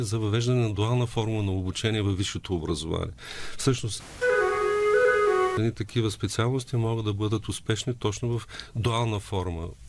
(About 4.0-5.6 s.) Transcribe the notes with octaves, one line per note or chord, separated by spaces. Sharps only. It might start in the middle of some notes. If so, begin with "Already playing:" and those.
B4
G#4
F#4
G#4
B4
G#4
F#4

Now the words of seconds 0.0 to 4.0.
за въвеждане на дуална форма на обучение във висшето образование. Всъщност